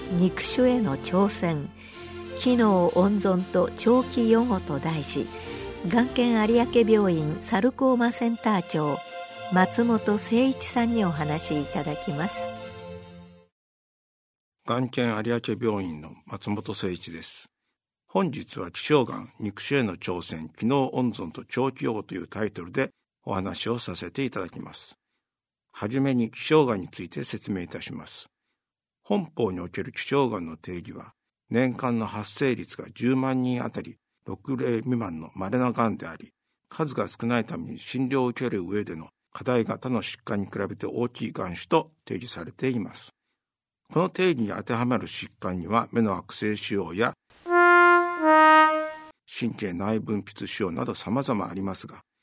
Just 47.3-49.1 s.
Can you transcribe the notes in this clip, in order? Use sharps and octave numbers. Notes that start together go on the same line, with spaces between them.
F4
D#4